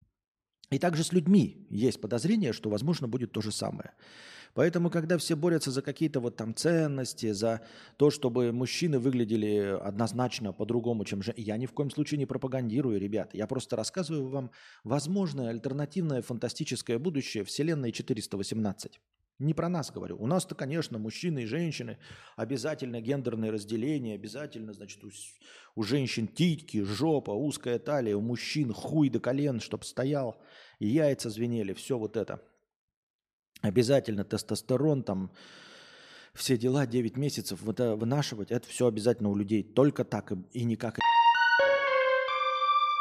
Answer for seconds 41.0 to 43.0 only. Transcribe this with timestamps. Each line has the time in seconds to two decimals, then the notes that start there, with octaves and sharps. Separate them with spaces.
41.01 A#5
41.35 F#6
41.59 C#5
41.87 C5
42.28 D6